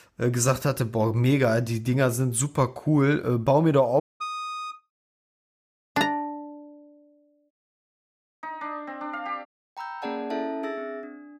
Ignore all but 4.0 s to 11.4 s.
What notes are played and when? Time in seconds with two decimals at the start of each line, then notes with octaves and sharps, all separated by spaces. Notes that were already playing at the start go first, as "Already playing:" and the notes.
4.21 D#6
5.96 D4 A#5
8.43 D#4
8.61 D4
8.87 C4
9.01 D4
9.13 F5
9.26 G4
9.77 G5 A#5 B5 E6 G6
10.02 A#3 C#4 G#4 D5 F#5 A5
10.30 C#4 E4 A4 E5 A5
10.63 D4 G#4 E5 E6 A6 A#6
10.77 C4
11.03 D4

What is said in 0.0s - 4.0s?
äh, gesagt hatte, boah, mega, die Dinger sind super cool, äh, bau mir doch auch